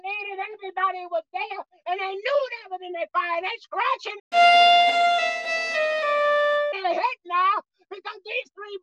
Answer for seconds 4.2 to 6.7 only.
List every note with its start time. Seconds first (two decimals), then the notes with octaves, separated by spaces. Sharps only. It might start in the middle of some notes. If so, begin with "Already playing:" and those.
4.34 F5
4.91 F5
5.18 E5
5.47 E5
5.74 D#5
6.03 D5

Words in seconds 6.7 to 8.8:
their head now because these three